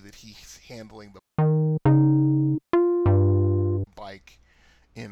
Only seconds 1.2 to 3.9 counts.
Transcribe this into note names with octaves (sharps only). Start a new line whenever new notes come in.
D#3
C#3 D#4
F4
G2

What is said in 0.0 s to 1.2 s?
that he's handling the